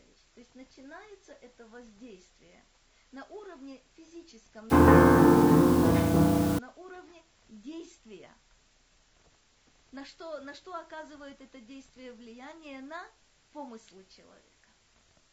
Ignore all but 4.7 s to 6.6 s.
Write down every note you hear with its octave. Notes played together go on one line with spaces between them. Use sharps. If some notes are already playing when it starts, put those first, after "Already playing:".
Already playing: E1 E2 D3 F3 C4
E1 E2 D3 F3 C4
E1 E2 D3 F3 C4
E1 E2 D3 F3 C4
A1 G2 E3
A1 G2 E3